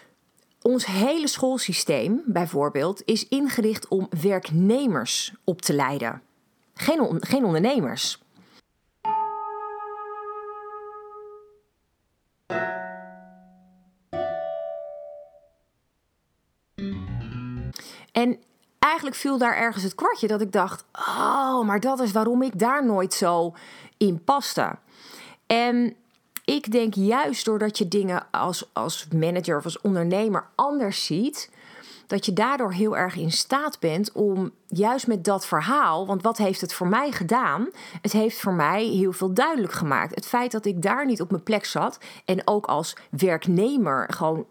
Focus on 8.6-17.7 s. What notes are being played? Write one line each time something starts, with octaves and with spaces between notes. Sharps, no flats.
G#4 A5
F#3 E5
D5 E5 F#5
G3
F#2
A#1
A2
B2
C2